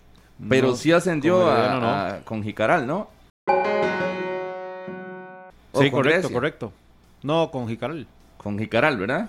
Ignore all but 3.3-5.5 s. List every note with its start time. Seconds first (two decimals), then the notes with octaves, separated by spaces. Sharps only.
3.48 F#3 F#4 C#5 G#5
3.65 G#3
3.83 F#3
4.00 F#3
4.88 F#3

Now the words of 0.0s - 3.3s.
Pero No, sí ascendió con a- no. a- con Jicaral, ¿no?